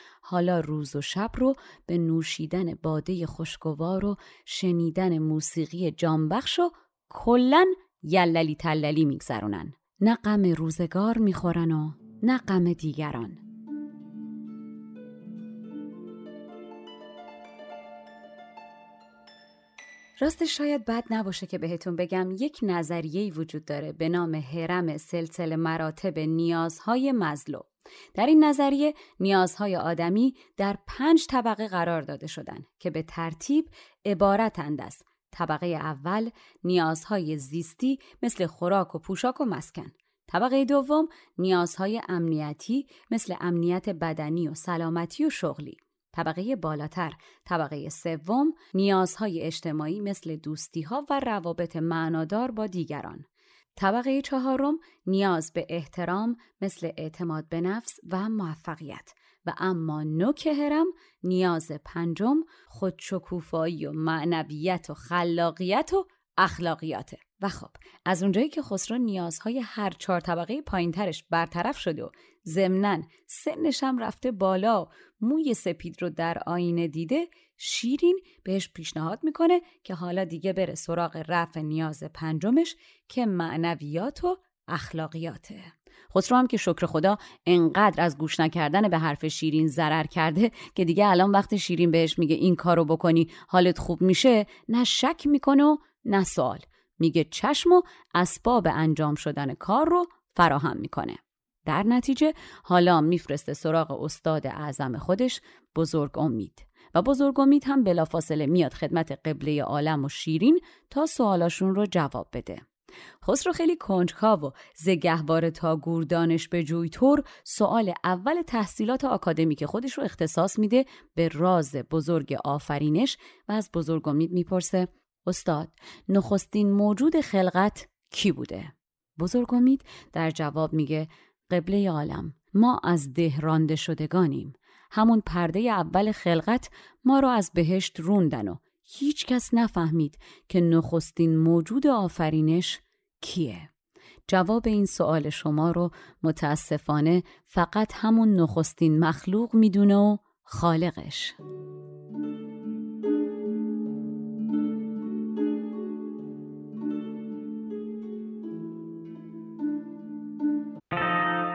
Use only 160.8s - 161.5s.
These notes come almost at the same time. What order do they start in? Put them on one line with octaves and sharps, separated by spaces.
F3 A4 D#4